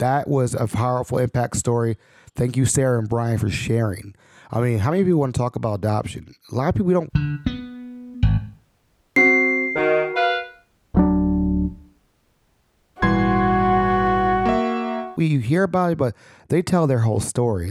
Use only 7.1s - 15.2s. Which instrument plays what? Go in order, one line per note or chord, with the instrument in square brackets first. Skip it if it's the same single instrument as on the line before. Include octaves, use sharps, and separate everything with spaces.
[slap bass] D3
B3
G#1
[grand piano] C4 F#4 [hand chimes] C7
[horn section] D#3 [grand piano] F#4 A#4
[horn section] B4 F5
[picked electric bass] D1 F#3 D4
[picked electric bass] G#1 A#2 G3 [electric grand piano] E3 C6 G#6 [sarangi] F#4
[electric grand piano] A#3 E5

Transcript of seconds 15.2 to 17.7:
We hear about it, but they tell their whole story.